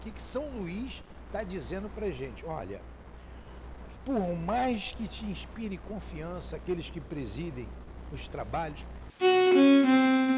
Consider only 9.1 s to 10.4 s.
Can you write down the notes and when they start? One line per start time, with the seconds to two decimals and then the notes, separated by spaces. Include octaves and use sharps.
9.21 F#4
9.55 C#4
9.86 C4